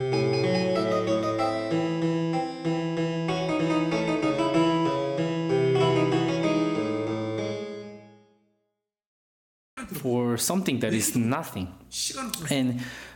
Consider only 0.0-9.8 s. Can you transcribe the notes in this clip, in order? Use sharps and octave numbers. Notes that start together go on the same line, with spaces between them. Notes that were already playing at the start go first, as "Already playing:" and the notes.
Already playing: C3
A2 G#5
G#5
F#3
G#5
A2 E5
D#5
A2 C#5
D#5
C4 E5
E3
E3
C4
E3
E3
C#4 F#4
D#4
E3
D#4
A3 C#4
D#4
C#3 D#4
E4
E3 E4
C#3
E3
C3
F#4
E3 E4
D#4
E3 F#4
C#4
G#3 D#4
A2
A2
G#3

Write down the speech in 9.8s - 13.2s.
for something that is nothing. 시간 없어. And